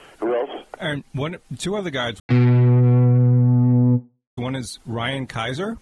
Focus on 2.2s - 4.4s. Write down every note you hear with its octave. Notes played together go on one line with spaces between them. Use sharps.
B2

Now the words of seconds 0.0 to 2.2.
Who else? And one, two other guys.